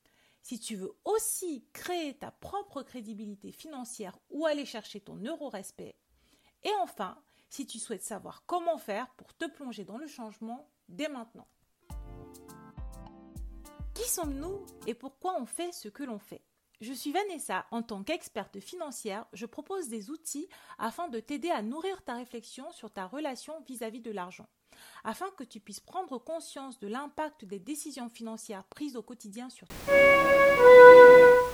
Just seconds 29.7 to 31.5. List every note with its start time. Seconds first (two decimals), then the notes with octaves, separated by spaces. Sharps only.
29.89 C#5
30.25 C#5
30.60 B4